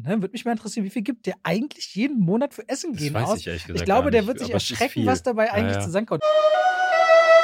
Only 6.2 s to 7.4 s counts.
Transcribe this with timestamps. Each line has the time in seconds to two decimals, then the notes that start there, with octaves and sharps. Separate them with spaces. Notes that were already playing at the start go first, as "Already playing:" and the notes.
Already playing: D#5
6.54 F#5
6.92 E5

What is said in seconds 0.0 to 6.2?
Ne? Würde mich mal interessieren, wie viel gibt der eigentlich jeden Monat für Essen Das gehen weiß aus? ich ehrlich gesagt Ich glaube, der wird sich erschrecken, was dabei Ja, eigentlich ja. zusammenkommt.